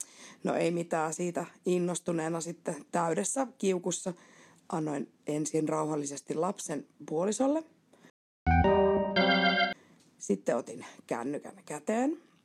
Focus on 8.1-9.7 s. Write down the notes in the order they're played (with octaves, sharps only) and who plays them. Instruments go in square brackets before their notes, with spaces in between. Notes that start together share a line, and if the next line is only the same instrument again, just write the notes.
[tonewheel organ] E2 [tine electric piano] F#5 G5
[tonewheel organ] G3 [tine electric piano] D#5 A#5
[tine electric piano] F#3 G3 C4 [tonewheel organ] F5 G6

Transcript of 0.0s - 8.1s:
No ei mitään siitä innostuneena sitten täydessä kiukussa. Annoin ensin rauhallisesti lapsen puolisolle.